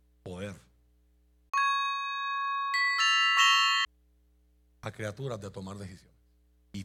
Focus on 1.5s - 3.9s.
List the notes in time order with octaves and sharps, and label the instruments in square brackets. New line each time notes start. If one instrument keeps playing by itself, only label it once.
[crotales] C#6 G#6
B6
E6 A6 F7
C#6 E6 A#6 E7 F7 G7